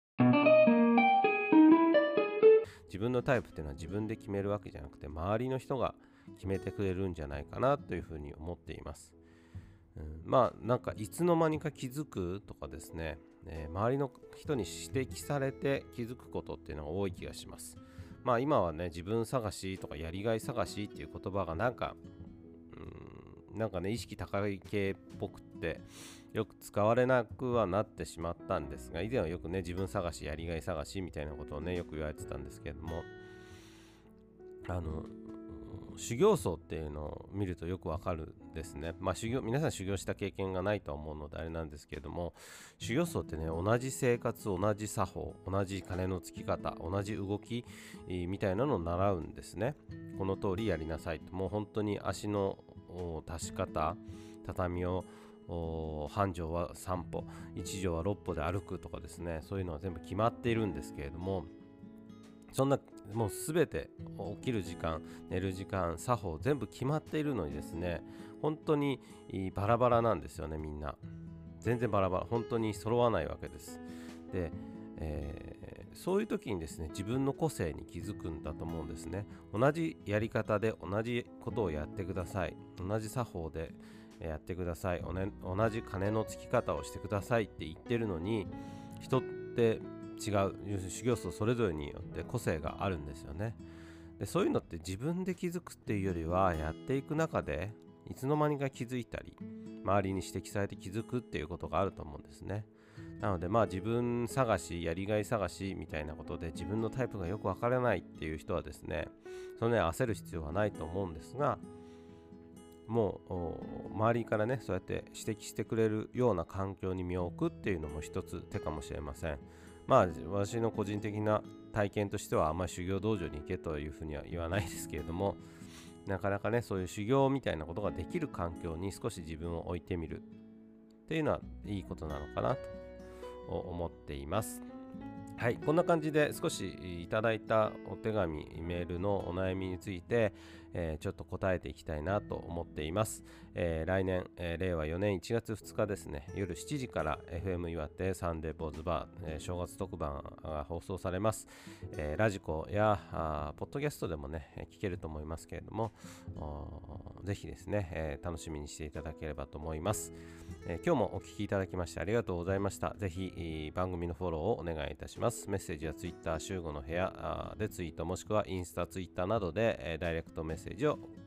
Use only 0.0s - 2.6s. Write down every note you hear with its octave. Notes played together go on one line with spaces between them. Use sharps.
B2
D4
D#5
A#3
G5
G#4
D#4
E4
D5
G#4
A4